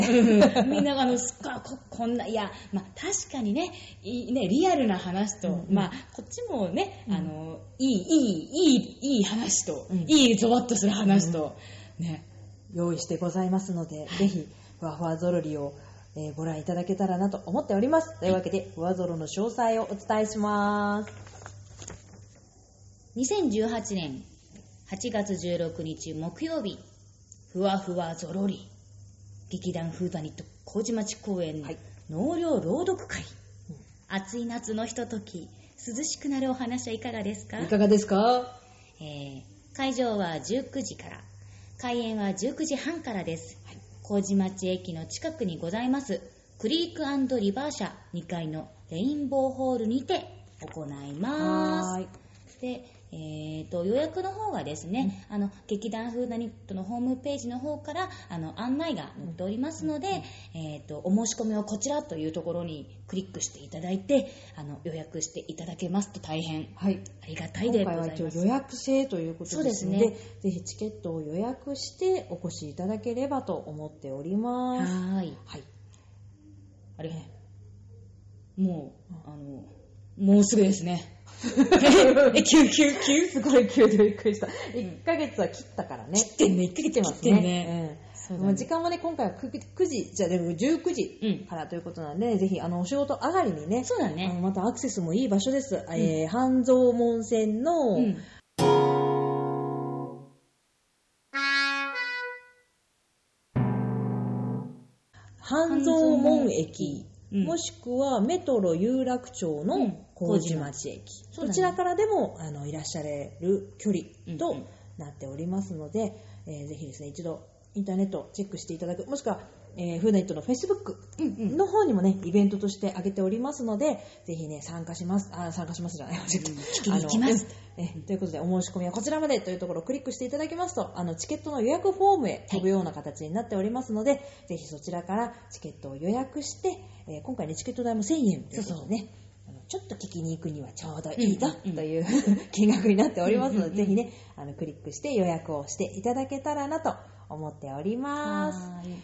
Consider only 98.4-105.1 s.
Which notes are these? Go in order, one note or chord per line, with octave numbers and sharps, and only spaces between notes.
C#3 B3 F4 A#4
C#4
B4
B2 D3 F3 G3